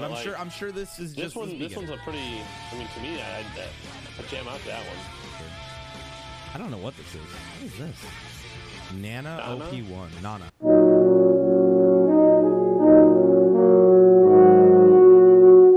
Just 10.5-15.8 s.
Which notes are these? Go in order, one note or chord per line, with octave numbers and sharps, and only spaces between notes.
A#2 F#3 D#4
C#4
A#2 F#3
A#2 F#3 D#4
G#4
A#2 F#3 D#4
C#4
A#2 F#3 A#3
F#4
G#2 D#3 F#3 F#4
A#2 F#3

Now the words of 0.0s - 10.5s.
I'm like, sure. I'm sure this is This just one, this one's a pretty. I mean, to me, I, I, I jam out to that one. I don't know what this is. What is this? Nana Nana? OP1. Nana.